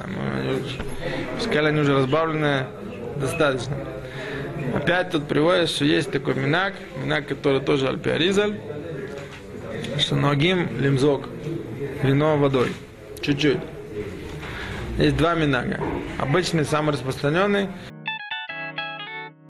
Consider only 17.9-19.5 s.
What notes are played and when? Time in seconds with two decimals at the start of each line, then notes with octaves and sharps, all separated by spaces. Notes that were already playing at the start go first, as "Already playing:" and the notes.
Already playing: D#3 F#3 A3
18.08 A5
18.19 G#5
18.31 F#5 A5
18.49 D#3 F#3 C#4 E5 G#5
18.78 E5 G#5
18.99 G#4
19.06 F#4 A4